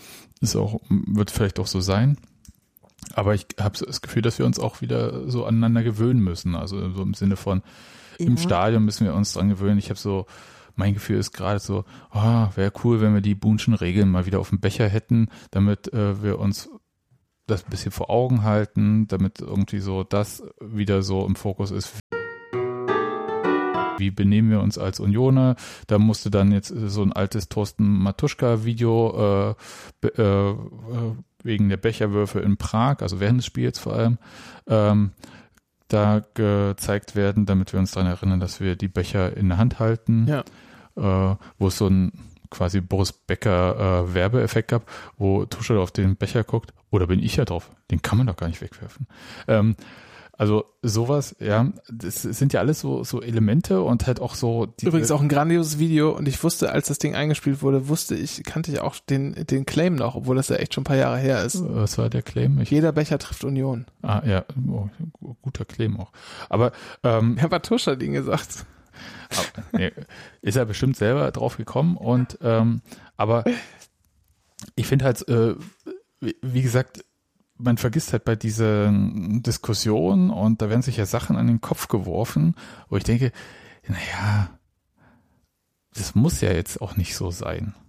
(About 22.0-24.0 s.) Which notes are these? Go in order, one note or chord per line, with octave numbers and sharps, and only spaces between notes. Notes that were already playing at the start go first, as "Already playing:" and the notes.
A#4
B2
A3 D#4 G4 G#4
A4
D4 F#4 A#4 B4
E4 F5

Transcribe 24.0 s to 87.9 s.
wie benehmen wir uns als Unioner. Da musste dann jetzt so ein altes Thorsten Matuschka-Video äh, äh, wegen der Becherwürfe in Prag, also während des Spiels vor allem, ähm, da gezeigt werden, damit wir uns daran erinnern, dass wir die Becher in der Hand halten. Ja. Äh, wo es so ein quasi Boris Becker äh, Werbeeffekt gab, wo Tuschel auf den Becher guckt. Oder bin ich ja drauf? Den kann man doch gar nicht wegwerfen. Ähm, also sowas, ja, das sind ja alles so, so Elemente und halt auch so. Die Übrigens auch ein grandioses Video und ich wusste, als das Ding eingespielt wurde, wusste ich, kannte ich auch den, den Claim noch, obwohl das ja echt schon ein paar Jahre her ist. Was war der Claim? Ich Jeder Becher trifft Union. Ah, ja, oh, guter Claim auch. Aber, ähm. Herr Batuscha hat ihn gesagt. Ist er bestimmt selber drauf gekommen und, ähm, aber ich finde halt, äh, wie, gesagt, man vergisst halt bei diesen Diskussionen und da werden sich ja Sachen an den Kopf geworfen, wo ich denke, naja, das muss ja jetzt auch nicht so sein.